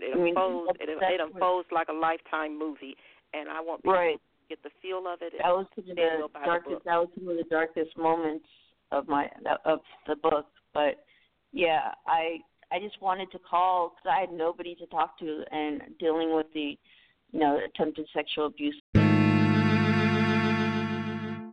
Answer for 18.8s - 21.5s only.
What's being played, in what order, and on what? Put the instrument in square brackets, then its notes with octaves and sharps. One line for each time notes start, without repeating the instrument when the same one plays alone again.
[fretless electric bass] G#2 D#3 [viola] A3 F4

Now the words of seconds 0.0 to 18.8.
unfolds, it, it unfolds like a lifetime movie, and I want people right. to get the feel of it. That was some of the darkest. That was some of the darkest moments of my of the book. But yeah, I I just wanted to call because I had nobody to talk to, and dealing with the you know attempted sexual abuse